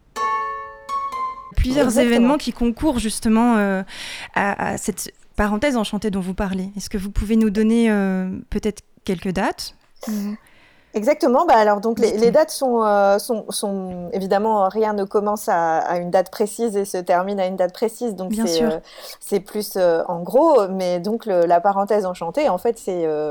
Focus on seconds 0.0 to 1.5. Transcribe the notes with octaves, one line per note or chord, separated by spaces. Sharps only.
A4 C#5
C#6
C6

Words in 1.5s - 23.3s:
plusieurs événements qui concourent justement euh, à, cette parenthèse enchantée dont vous parlez. Est-ce que vous pouvez nous donner peut-être quelques dates? Exactement. Bah alors donc les, dates sont, euh, sont, sont, évidemment rien ne commence à, une date précise et se termine à une date précise. Donc c'est euh, plus euh, en gros, mais donc la parenthèse enchantée en fait c'est